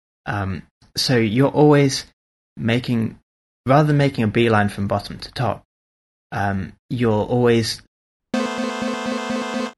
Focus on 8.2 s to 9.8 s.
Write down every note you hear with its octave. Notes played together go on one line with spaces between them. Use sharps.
A3 B3 C5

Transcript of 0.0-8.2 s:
Um, so you're always making, rather than making a beeline from bottom to top, um, you're always